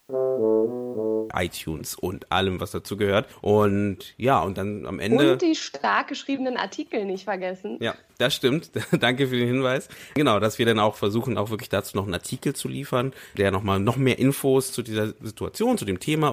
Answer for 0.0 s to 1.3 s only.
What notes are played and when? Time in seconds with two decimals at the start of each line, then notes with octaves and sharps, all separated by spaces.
0.11 C3
0.38 A2
0.66 B2
0.95 A2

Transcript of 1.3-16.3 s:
iTunes und allem, was dazu gehört. Und ja, und dann am Ende. Und die stark geschriebenen Artikel nicht vergessen. Ja, das stimmt. Danke für den Hinweis. Genau, dass wir dann auch versuchen, auch wirklich dazu noch einen Artikel zu liefern, der nochmal noch mehr Infos zu dieser Situation, zu dem Thema